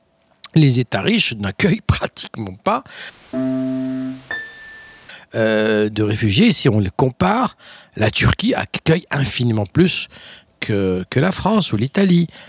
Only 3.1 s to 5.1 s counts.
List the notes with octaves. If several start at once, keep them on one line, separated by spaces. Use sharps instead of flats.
C3
A6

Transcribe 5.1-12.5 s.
euh, de réfugiés. Si on les compare, la Turquie accueille infiniment plus que, la France ou l'Italie.